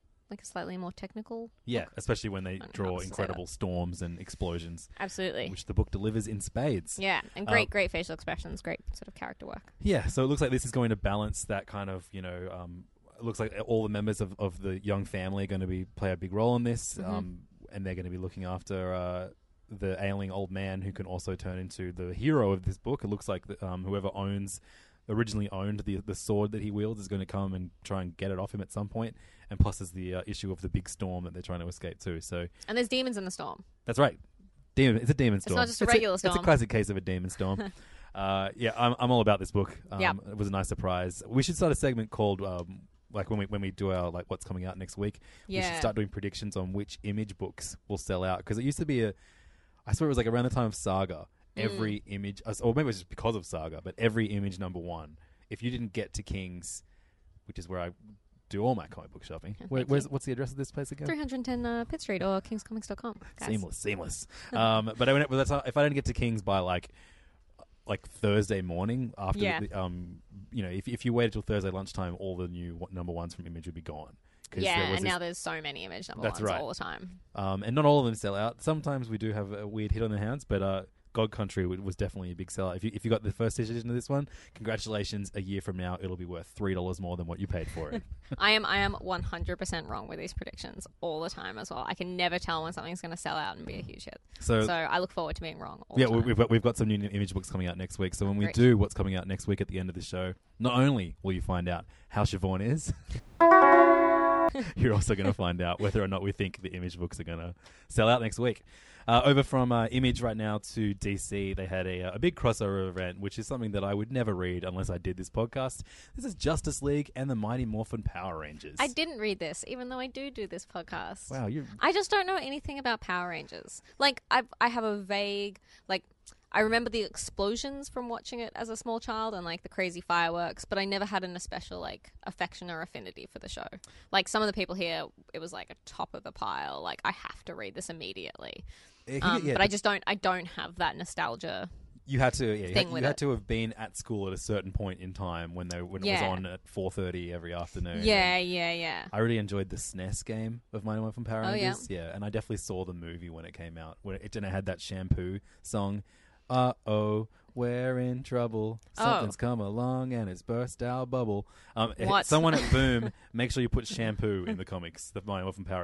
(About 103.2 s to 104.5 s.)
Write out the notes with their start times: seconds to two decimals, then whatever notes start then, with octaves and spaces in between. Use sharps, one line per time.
103.41 E4
103.51 F#4
103.62 C#4
103.72 E4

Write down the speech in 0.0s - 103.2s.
like a slightly more technical. Yeah, especially when they draw incredible storms and explosions, Absolutely. which the book delivers in spades. yeah, and great, Um, great facial expressions, great sort of character work. Yeah, so it looks like this is going to balance that kind of, you know, um, it looks like all the members of, of the young family are going to be play a big role in this, Mm-hmm. um, and they're going to be looking after uh, the ailing old man who can also turn into the hero of this book. It looks like the, um, whoever owns originally owned the the sword that he wields is going to come and try and get it off him at some point. And plus, there's the uh, issue of the big storm that they're trying to escape too. So And there's demons in the storm. that's right. Demon. It's a demon storm. It's not just a regular storm. It's a classic case of a demon storm. uh, yeah, I'm, I'm all about this book. Um, Yeah. It was a nice surprise. We should start a segment called. Um, like when we when we do our like what's coming out next week, yeah. we should start doing predictions on which image books will sell out because it used to be a, I swear it was like around the time of Saga, Mm. every image, uh, or maybe it was just because of Saga, but every image number one, if you didn't get to Kings, which is where I do all my comic book shopping, where, where's, what's the address of this place again? 310 uh, Pitt Street or kingscomics.com. guys. Seamless, seamless. um, but I mean, that's how- if I didn't get to Kings by like like Thursday morning after, Yeah. the, um, you know, if if you waited till Thursday lunchtime, all the new number ones from Image would be gone. 'Cause Yeah, and this- now there's so many image number That's ones right. all the time. um, and not all of them sell out. Sometimes we do have a weird hit on the hands, but uh, God Country was definitely a big seller. If you if you got the first edition of this one, congratulations! A year from now, it'll be worth three dollars more than what you paid for it. I am I am 100% wrong with these predictions all the time as well. I can never tell when something's going to sell out and be a huge hit. So- so I look forward to being wrong. Yeah, the we- time. we've got we've got some new image books coming out next week. So when we Great. do what's coming out next week at the end of the show, not only will you find out how Siobhan is,